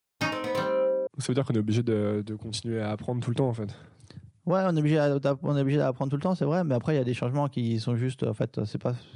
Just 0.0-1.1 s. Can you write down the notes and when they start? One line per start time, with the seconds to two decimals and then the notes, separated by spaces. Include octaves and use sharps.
0.21 C#4 D#4
0.32 C4
0.44 B3
0.55 G3 C4